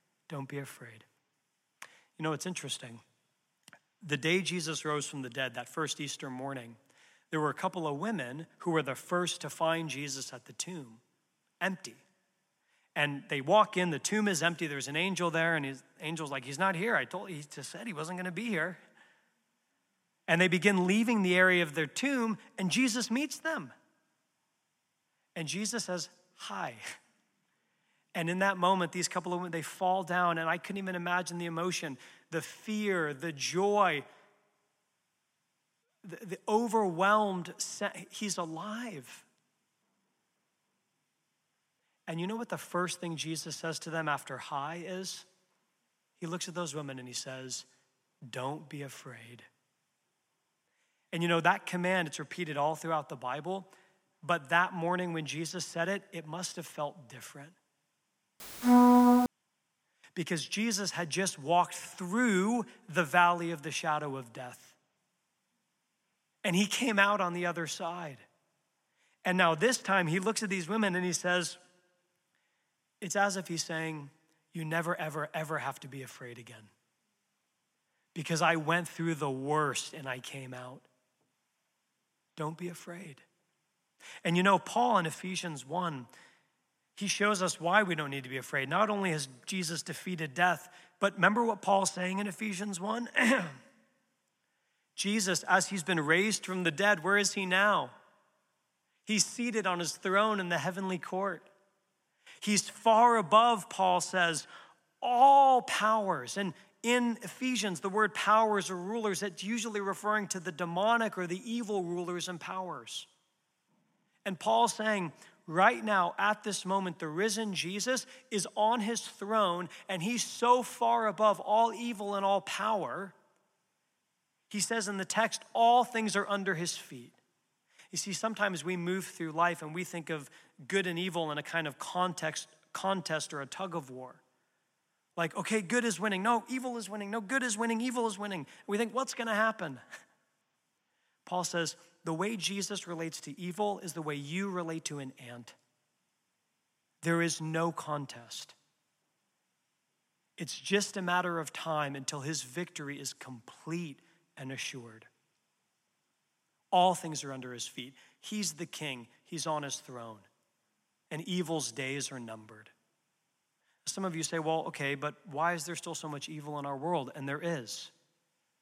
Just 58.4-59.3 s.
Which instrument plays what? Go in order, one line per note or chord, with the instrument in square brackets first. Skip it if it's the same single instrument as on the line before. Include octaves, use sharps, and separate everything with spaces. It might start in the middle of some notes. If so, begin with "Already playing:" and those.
[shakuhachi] B3